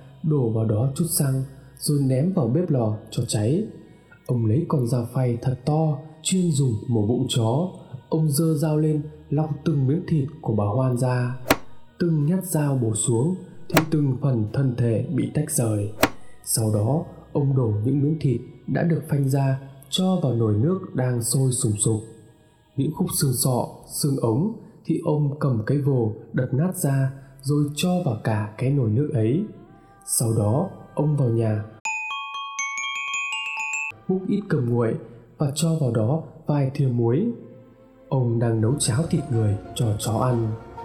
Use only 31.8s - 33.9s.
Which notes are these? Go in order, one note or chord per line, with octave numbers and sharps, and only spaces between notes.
A5 D#7
C#6
C#6
C#6 C#7
D7
C#6
D#7
C#6
D#7
A5 F7
E7
A5 D#7
E7